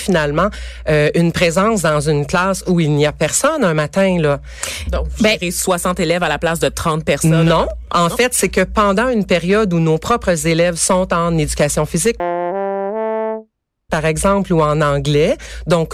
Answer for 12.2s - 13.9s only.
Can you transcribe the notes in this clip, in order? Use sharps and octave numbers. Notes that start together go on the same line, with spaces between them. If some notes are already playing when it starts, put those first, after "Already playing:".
Already playing: F3
G3
A3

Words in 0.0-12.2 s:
finalement euh, une présence dans une classe où il n'y a personne un matin là. Donc, ben, 60 élèves à la place de 30 personnes. Non, en fait, c'est que pendant une période où nos propres élèves sont en éducation physique,